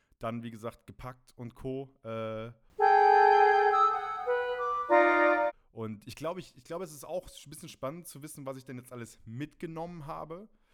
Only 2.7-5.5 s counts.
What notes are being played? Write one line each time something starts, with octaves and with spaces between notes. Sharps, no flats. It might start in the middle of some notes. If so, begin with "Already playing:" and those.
G#4 A4 G5
D#6 E6
F#5
B4
D6
D#4 F4 D5 A#5